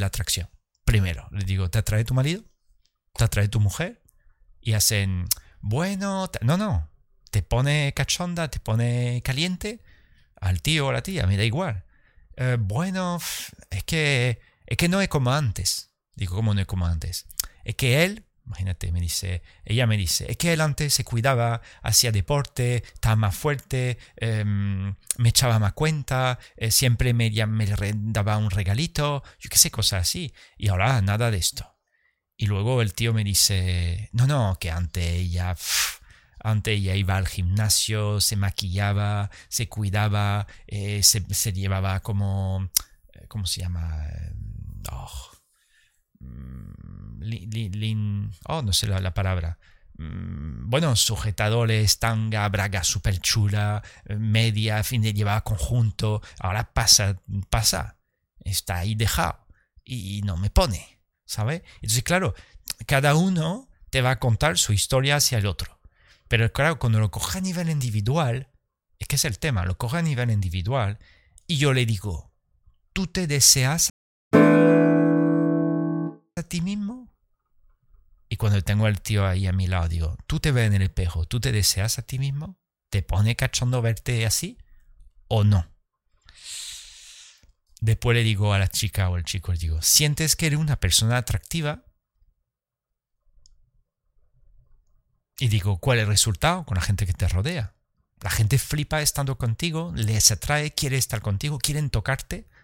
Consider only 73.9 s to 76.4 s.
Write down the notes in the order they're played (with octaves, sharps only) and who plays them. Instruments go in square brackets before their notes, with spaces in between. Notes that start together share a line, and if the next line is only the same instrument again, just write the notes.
[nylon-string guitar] E3 A3 B3 D4 C5